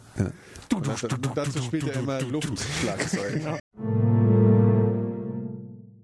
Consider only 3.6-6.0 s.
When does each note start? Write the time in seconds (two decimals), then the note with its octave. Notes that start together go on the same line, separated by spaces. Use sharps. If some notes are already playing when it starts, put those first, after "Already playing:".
3.78 A2 C3 F3 G3 A3 A#3